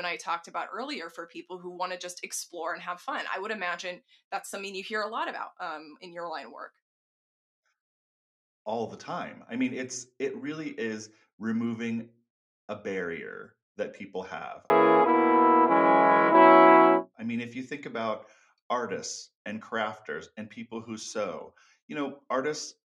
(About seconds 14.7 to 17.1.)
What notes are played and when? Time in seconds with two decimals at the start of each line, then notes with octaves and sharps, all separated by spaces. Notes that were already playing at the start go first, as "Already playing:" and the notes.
Already playing: E3 A#3 C#4 E4 G#4
15.03 B2 A#3 E4
15.67 F#2 E3 G#3 C#4 E4
16.32 B2 F#3 C#4 E4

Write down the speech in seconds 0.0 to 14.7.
and I talked about earlier for people who want to just explore and have fun. I would imagine that's something you hear a lot about um, in your line of work. All the time. I mean, it's it really is removing a barrier that people have.